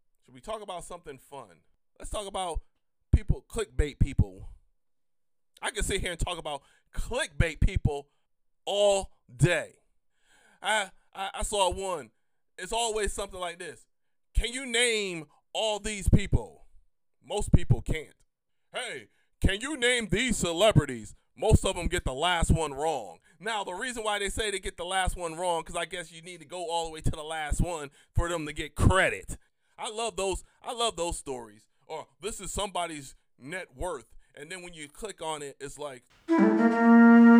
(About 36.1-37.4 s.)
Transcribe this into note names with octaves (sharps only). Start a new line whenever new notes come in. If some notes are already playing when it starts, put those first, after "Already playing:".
E4
G3
A3
A#3
A#3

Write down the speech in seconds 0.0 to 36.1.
Should we talk about something fun? Let's talk about people, clickbait people. I can sit here and talk about clickbait people all day. I, I, I saw one. It's always something like this. Can you name all these people. Most people can't. Hey, can you name these celebrities? Most of them get the last one wrong. Now, the reason why they say they get the last one wrong, because I guess you need to go all the way to the last one for them to get credit. I love those. I love those stories. Or this is somebody's net worth, and then when you click on it, it's like